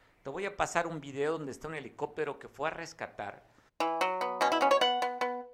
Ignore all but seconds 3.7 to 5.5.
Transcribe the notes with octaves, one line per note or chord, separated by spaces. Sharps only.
E3
F#3
B3
B2 C#4
E4
B3 C#4
C#5
B3 F#5
B3
B3